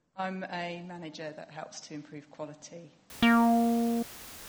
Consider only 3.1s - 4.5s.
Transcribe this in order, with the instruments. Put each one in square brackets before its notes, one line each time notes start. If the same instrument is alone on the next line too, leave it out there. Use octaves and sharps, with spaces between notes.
[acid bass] A#3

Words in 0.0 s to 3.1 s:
I'm a manager that helps to improve quality